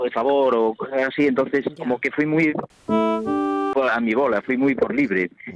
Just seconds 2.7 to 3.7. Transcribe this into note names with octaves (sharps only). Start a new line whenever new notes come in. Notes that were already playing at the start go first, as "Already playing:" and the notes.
A3 E4
D4 G4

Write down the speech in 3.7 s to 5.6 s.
a mi bola, fui muy por libre.